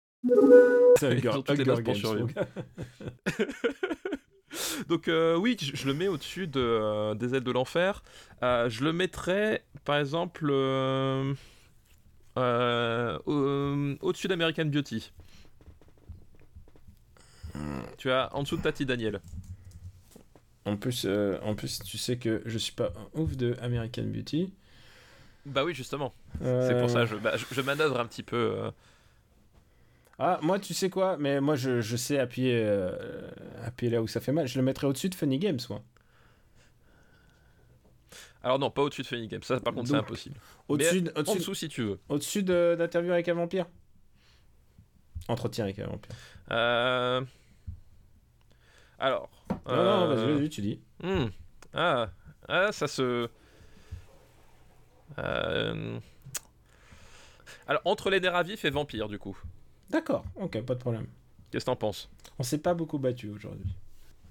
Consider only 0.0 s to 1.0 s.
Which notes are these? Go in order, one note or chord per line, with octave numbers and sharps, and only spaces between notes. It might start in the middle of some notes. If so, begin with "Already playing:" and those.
B3
B4
G#4
C#4
B4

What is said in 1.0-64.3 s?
Ils ont toutes les bases pour survivre. Donc euh, oui, je, je le mets au-dessus de, euh, des ailes de l'enfer. Euh, je le mettrais, par exemple, au- au-dessus d'American Beauty. Tu as en dessous de Tati Daniel. En plus, en plus, tu sais que je suis pas un ouf de American Beauty. Bah oui, justement. C'est pour ça, je, bah, je, je manœuvre un petit peu. Ah, moi, tu sais quoi? Mais moi, je, je sais appuyer, euh, appuyer là où ça fait mal. Je le mettrais au-dessus de Funny Games, moi. Alors non, pas au-dessus de Funny Games. Ça, par contre, c'est impossible. Au-dessus de- en au-dessus de- dessous, si tu veux. au-dessus de- d'interview avec un vampire? Entretien avec un vampire. Euh... Alors. Non, non, euh, vas-y, vas-y, tu dis. hmm. Ah, ah, ça se. Euh, Alors, entre les nerfs et vampire, du coup. D'accord, ok, pas de problème. Qu'est-ce que t'en penses? On s'est pas beaucoup battu aujourd'hui.